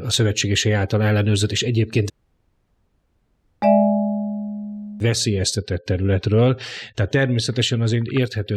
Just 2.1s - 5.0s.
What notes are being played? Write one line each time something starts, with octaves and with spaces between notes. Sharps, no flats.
G#3 D5 E5